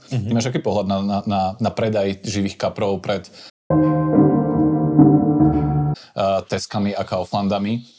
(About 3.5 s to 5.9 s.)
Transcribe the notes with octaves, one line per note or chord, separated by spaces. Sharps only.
D#2 C5
D3 G3 A#3
D#2
D3 G3 A#3
D2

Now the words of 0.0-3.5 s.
Mm-hmm. Máš aký pohľad na, na, na, na predaj živých kaprov pred